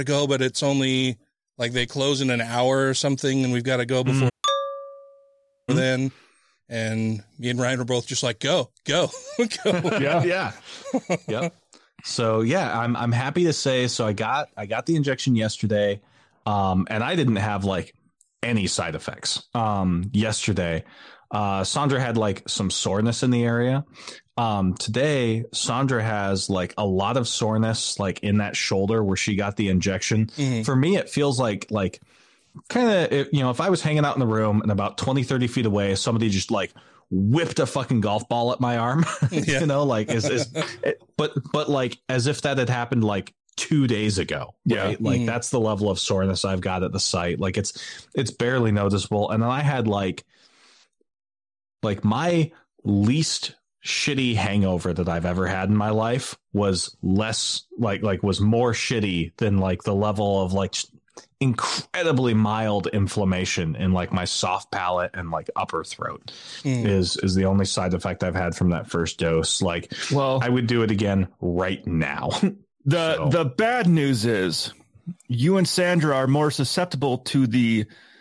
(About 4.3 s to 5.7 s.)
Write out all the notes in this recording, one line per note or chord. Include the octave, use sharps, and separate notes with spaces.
C#5 D6